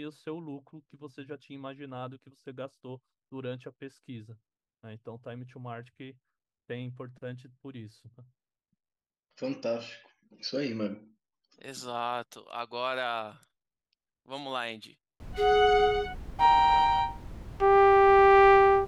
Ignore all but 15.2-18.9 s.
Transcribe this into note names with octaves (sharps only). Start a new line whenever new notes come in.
G#4 F#5
G5 A#5
G4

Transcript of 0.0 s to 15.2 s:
o seu lucro que você já tinha imaginado que você gastou durante a pesquisa. né? Então, time to market é importante por isso. né? Fantástico. Isso aí, mano. Exato. Agora, vamos lá, Andy.